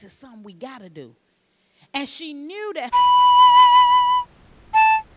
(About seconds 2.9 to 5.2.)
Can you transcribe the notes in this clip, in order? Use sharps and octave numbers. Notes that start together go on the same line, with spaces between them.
B5
A5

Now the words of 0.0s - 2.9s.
is something we got to do. And she knew that